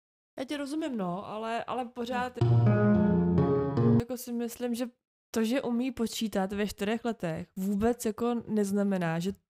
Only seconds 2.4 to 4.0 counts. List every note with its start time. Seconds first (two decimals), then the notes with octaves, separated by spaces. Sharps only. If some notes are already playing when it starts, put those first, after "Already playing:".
2.41 A#2
2.66 G#3
2.94 F2
3.38 C#3
3.77 A#2